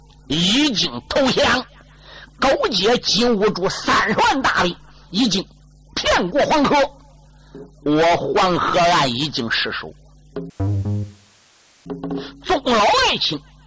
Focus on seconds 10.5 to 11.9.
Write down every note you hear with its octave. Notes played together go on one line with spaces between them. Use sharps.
G2
G#2
G2
G#2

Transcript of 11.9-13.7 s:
宗老爱卿